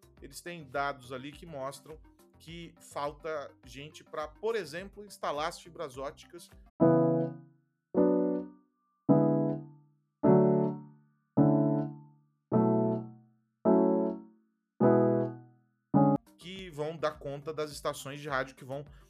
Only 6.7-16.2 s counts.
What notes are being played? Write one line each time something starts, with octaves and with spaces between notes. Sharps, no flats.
C#3 E3 B3 E4
F#3 B3 D4
D3 G#3 B3 E4
D3 F#3 A3 D4
D3 A3 C#4 E4
B2 F#3 A3 E4
F#3 A3 C#4 E4
B2 G#3 B3 E4
D3 G#3 C#4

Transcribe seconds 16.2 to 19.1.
que vão dar conta das estações de rádio que vão